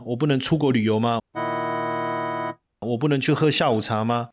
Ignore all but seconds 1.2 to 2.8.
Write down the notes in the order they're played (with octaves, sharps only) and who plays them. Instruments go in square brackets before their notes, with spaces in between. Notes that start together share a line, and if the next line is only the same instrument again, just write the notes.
[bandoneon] A#2 D#3 E4 D#5 F#5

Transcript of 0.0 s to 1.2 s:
我不能出国旅游吗？